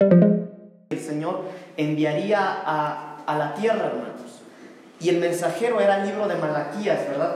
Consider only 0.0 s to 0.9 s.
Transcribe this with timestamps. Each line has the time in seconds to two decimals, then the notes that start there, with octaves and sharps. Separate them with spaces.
0.01 G3
0.11 F3
0.22 G#3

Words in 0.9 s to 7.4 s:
el Señor enviaría a, a la tierra, hermanos. Y el mensajero era el libro de Malaquías, ¿verdad?